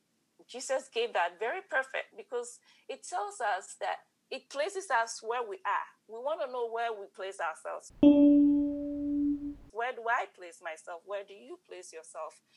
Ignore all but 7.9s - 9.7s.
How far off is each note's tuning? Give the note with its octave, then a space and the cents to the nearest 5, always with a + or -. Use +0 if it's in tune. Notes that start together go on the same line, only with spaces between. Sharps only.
D4 -30